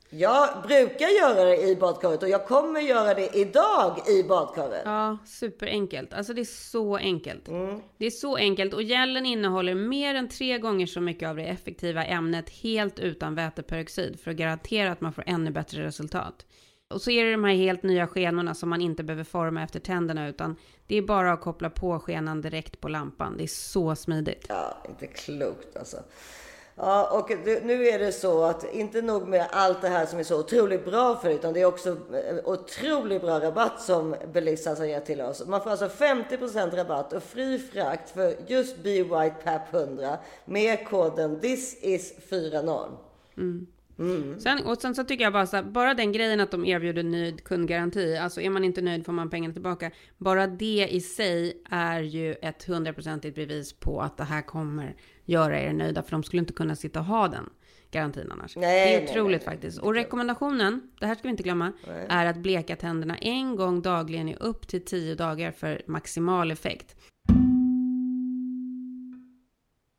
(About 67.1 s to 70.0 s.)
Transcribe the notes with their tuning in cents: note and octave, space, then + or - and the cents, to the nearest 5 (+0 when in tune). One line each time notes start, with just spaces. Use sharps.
B3 +40